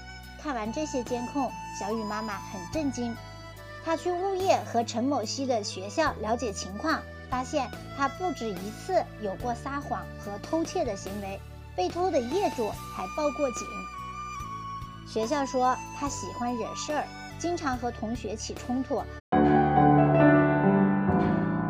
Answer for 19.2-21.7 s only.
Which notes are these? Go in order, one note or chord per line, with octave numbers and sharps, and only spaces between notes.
D2 F#5
G5
D3 F#5
E5
F#5
E5
D4
G3
A1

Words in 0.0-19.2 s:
看完这些监控，小雨妈妈很震惊。她去物业和陈某希的学校了解情况，发现他不止一次有过撒谎和偷窃的行为，被偷的业主还报过警。学校说他喜欢惹事儿，经常和同学起冲突，